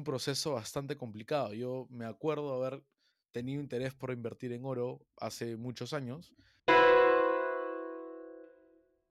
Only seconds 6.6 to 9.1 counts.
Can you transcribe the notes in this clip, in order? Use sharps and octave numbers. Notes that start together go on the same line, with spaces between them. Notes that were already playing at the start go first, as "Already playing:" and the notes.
E4 F#4 B4 C5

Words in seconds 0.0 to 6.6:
proceso bastante complicado. Yo me acuerdo haber tenido interés por invertir en oro hace muchos años